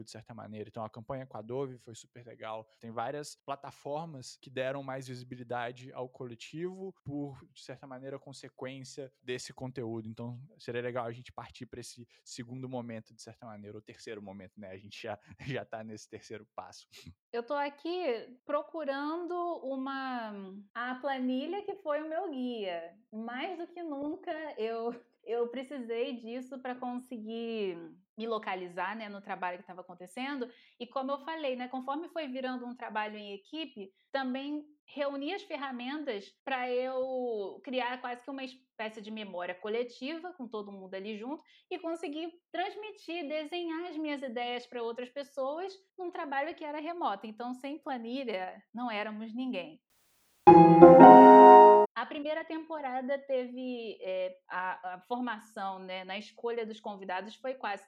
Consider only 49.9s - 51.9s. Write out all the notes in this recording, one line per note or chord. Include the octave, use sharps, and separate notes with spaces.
E3 F3 G#5
C4 F4
G#3 C4 F#5 A#5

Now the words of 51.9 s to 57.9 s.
A primeira temporada teve é, a, a, formação né, na escolha dos convidados foi quase